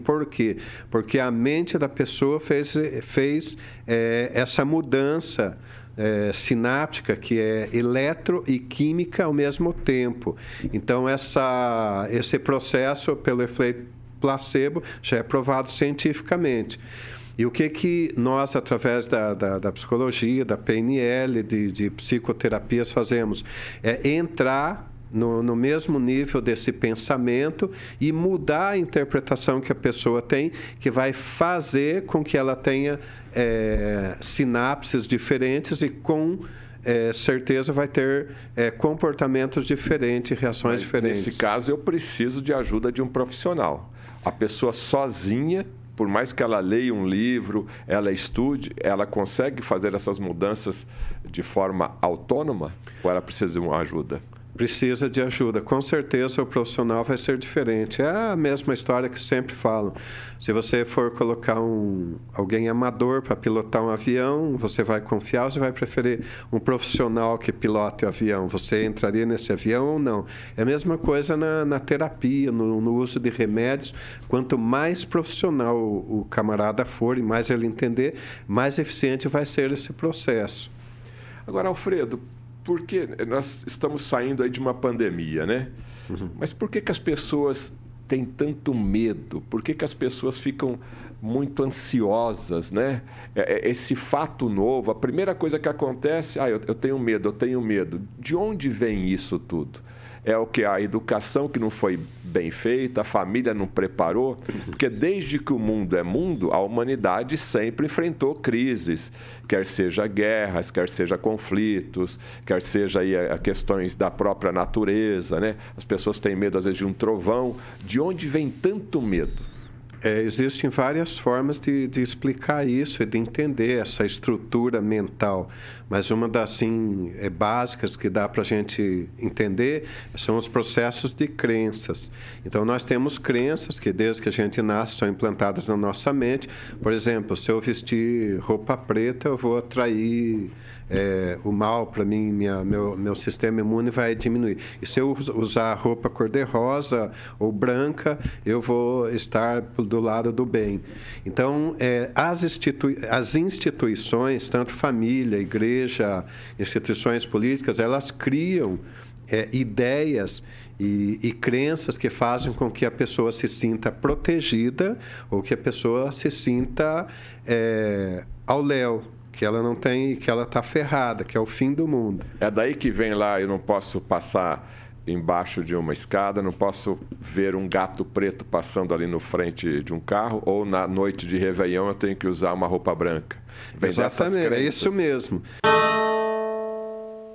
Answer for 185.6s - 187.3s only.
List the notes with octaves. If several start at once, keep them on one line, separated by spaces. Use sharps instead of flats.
A3 D#5